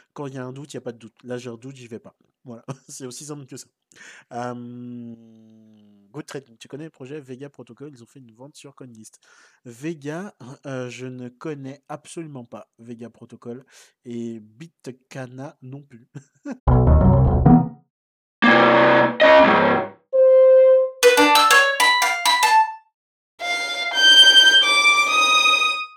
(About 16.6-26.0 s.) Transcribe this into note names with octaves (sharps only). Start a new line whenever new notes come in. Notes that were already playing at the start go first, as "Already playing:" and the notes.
B1
D1 D#2
C2 F#2
C2
D#1 B1
C#3 E3 A#3 B3
C3 A#3
C#4 D#5
C#2 G#2
C5
B4
D4
E6
C#5
B5
F5
B5
A5
F5
G6
D6
D#6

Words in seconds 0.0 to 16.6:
quand il y a un doute, il n'y a pas de doute. Là, j'ai un doute, j'y vais pas. Voilà, c'est aussi simple que ça. Good Trading, tu connais le projet Vega Protocol? Ils ont fait une vente sur CoinList. Vega, je ne connais absolument pas Vega Protocol et Bitcana non plus.